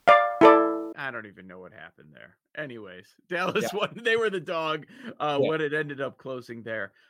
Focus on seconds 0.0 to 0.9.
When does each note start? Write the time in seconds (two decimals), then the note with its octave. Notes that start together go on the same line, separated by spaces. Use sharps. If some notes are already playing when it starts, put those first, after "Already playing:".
0.08 D5 F5
0.41 E4 A4 D5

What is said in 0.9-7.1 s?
I don't even know what happened there. Anyways, Dallas yeah. won. They were the dog uh, yeah. when it ended up closing there.